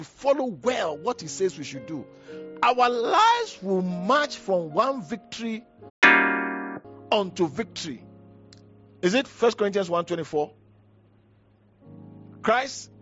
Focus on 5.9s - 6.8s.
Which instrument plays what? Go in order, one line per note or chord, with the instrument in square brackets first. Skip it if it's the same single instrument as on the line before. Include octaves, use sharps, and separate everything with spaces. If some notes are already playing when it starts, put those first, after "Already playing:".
[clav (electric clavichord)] G3 A#3 C#4 D#4 F4 F#4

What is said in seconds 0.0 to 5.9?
follow well what he says we should do, our lives will march from one victory